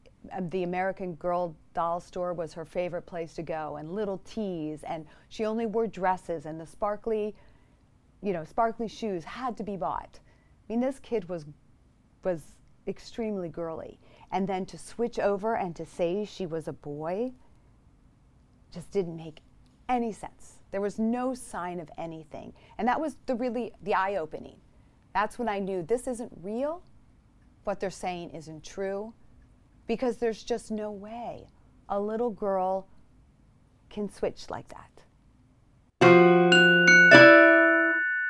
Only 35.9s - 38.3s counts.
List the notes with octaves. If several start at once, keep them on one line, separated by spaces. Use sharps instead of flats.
F3 F#4
F#6 F7
F#6 C#7
E4 D5 E5 A6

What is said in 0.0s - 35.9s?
Um, the American Girl doll store was her favorite place to go, and little tees, and she only wore dresses, and the sparkly, you know, sparkly shoes had to be bought. I mean, this kid was was extremely girly. And then to switch over and to say she was a boy just didn't make any sense. There was no sign of anything. And that was the really the eye opening. That's when I knew this isn't real. What they're saying isn't true because there's just no way a little girl can switch like that.